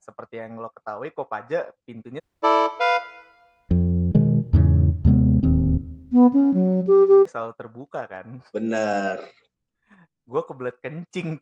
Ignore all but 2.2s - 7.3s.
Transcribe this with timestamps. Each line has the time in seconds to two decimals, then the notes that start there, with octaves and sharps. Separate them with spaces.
2.43 E4 A4 D5
2.80 B4 F5
3.71 F2
4.15 B2 D#3 G#3
4.53 E2 G#2 C#3 E3
5.05 D#2 C3 G#3 B3
5.43 D1 D#2 C4
6.12 B3
6.33 C#4
6.54 F#3
6.87 G4
7.08 G4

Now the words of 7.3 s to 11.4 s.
selalu terbuka kan. Bener. Gue kebelet kencing